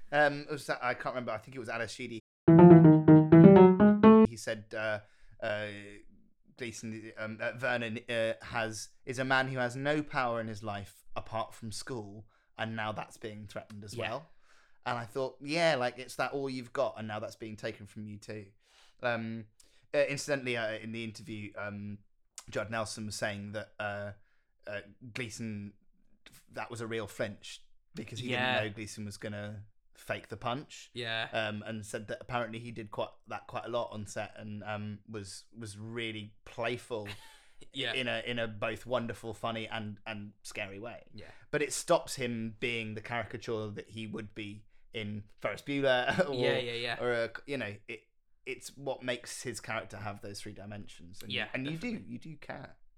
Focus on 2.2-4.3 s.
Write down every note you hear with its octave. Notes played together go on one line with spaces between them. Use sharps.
E3
F3
E3
D#3
D#3
E3
G3
F#3
G#3
A3